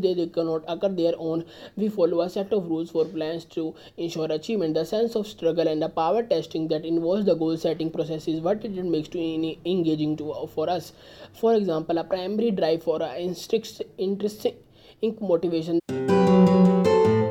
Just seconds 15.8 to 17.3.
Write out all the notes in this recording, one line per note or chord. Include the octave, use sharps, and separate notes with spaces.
C3
F#3 G4 B4
F#3
F#3
F#3
F#3 A4 C5
A2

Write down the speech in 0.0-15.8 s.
they cannot occur their own, we follow a set of rules for plans to ensure achievement. The sense of struggle and the power testing that involves the goal setting process is what it makes to engaging to, for us. For example, a primary drive for an interesting ink motivation